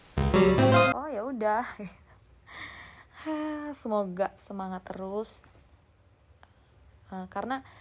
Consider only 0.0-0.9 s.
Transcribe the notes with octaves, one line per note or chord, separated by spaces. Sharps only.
C#2
F#3 G3
A2 C4
C5 F5 D#6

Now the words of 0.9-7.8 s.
oh ya udah. Semoga semangat terus. Uh, karena